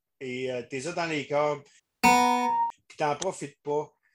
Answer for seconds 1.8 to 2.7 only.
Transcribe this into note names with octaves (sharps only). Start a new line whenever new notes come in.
B3 A#5